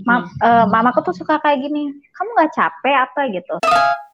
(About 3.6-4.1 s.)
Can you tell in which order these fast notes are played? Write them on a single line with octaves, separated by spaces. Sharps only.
E5 D#6 F5 G#5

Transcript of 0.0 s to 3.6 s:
ma- eh, mamaku tuh suka kayak gini, kamu nggak capek apa gitu.